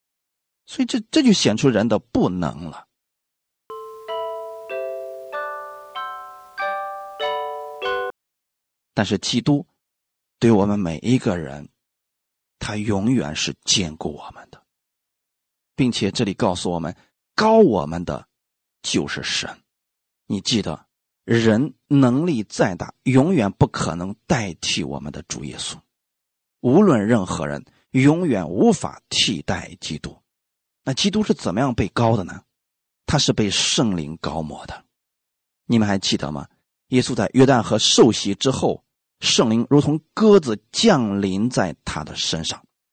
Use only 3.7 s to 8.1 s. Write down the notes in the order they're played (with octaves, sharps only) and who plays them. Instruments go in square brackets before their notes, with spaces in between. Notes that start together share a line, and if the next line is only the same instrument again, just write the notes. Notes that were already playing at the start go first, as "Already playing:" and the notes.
Already playing: [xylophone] A4 C6
A4 E5 B5
G4 C5 E5
D5 A5 D6 F#6
F#5 C6 E6 G6
D5 G5 D6 G6
A4 D5 F#5 B5
G4 B4 F#5 C6 F#6